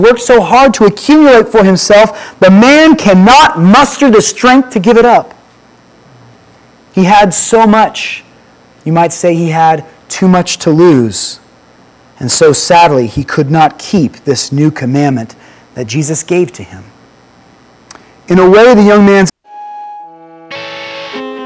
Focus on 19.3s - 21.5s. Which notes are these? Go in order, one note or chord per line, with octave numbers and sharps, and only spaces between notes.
G#5
E3
C#4 A4 C#5
C4 G#4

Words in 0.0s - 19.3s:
worked so hard to accumulate for himself, the man cannot muster the strength to give it up. He had so much. You might say he had too much to lose. And so sadly, he could not keep this new commandment that Jesus gave to him. In a way, the young man's